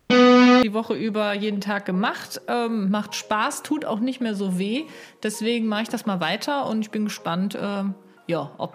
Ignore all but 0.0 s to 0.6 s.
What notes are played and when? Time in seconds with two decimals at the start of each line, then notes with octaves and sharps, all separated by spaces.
0.11 B3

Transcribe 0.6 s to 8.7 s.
die Woche über jeden Tag gemacht. Ähm, macht Spaß, tut auch nicht mehr so weh. Deswegen mache ich das mal weiter und ich bin gespannt, ähm, ja, ob